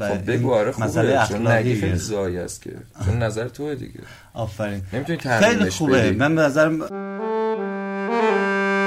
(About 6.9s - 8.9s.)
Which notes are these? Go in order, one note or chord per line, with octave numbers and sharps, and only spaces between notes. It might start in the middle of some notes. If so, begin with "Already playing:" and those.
Already playing: G3
A3
G3
A#3
A3
G3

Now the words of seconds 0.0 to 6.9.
و خب بگو آره خوبه. مسئله اخلاقی خیلی است که. چون نظر توه دیگه. آفرین. نمی‌تونی خیلی خوبه بدی. من به نظر